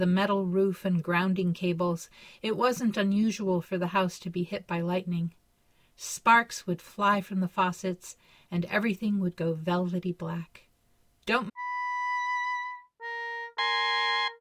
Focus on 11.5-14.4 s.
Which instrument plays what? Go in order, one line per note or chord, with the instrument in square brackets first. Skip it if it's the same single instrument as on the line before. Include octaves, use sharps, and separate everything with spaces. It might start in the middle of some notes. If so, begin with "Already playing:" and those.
[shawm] B5
A#4
[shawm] A#4 [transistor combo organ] G#5 C6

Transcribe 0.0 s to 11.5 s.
a metal roof and grounding cables, it wasn't unusual for the house to be hit by lightning. Sparks would fly from the faucets, and everything would go velvety black. Don't